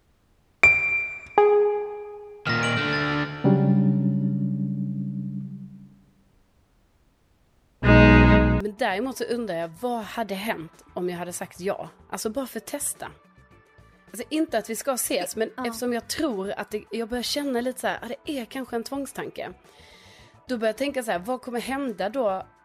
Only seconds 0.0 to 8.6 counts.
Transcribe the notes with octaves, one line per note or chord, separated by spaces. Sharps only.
D7
G#4
A#2 D#3 F6 A#6
D7 F#7
D3 A3
A6
C#3 F#3 G3 C#4 D4
B1 G#3 D#4